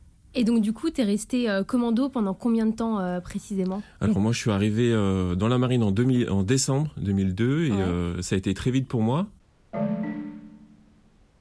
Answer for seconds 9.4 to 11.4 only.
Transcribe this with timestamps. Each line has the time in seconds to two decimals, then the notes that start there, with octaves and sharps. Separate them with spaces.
9.73 D3 F3 G#3 A3
10.03 D4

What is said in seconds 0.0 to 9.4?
Et donc du coup, tu es resté euh, commando pendant combien de temps euh, précisément? Alors moi, je suis arrivé dans la marine en, 2000, en décembre 2002 et ça a été très vite pour moi.